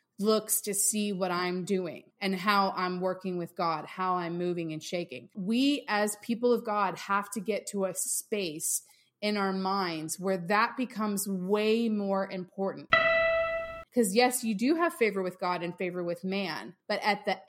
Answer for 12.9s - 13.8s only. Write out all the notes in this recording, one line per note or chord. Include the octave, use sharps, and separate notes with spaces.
E5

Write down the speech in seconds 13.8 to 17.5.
Because yes, you do have favor with God and favor with man, but at the